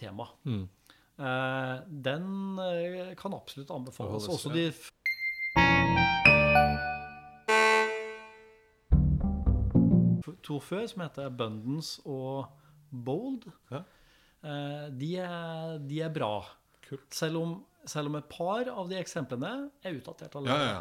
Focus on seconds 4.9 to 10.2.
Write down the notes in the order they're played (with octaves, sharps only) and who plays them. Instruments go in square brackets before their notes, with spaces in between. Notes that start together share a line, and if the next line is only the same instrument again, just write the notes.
[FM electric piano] C7
[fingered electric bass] E1 F2 E3 [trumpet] C#4 [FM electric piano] A#5
[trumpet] G5
[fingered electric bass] D2 D3 [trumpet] D5 [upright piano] D#7
[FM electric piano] F#5
[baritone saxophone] A3
[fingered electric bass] B1 E2 D3 F#3
D1 G3
B1 G2
A#2 F3 A#3 C#4
A#2 F3 G3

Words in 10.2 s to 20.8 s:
to før, som heter 'Abundance' og 'Bold'. Ja. Eh, de, er, de er bra. Kult. Selv om, selv om et par av de eksemplene er utdatert Ja, allerede.